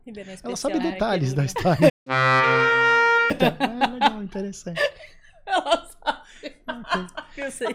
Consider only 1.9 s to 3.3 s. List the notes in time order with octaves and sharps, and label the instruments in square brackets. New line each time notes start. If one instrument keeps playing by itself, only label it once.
[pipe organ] C3
A#4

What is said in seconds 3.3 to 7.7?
Então. É legal, interessante. Ela sabe. Ok. Eu sei.